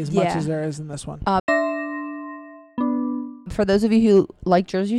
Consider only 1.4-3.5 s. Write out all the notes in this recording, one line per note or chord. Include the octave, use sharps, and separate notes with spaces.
D4 E5 C6 A#6 E7
B3 D4